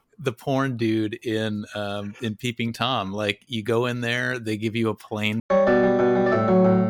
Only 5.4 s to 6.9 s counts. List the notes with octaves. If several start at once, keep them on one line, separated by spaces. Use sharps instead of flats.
G3 C#5
B2 D5
G3
B2
G3
D5
A2 E5
F#3
A2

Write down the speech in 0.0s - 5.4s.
the- porn dude in um, in Peeping Tom. Like, you go in there, they give you a plain